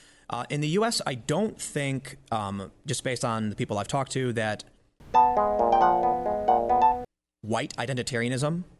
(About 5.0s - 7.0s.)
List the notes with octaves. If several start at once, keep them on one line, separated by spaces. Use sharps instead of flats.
B3 A5
G#3
A#2
G5
F3 F#5
B3
G#3
A#2 F#5
B3
A5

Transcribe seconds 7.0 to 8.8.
white identitarianism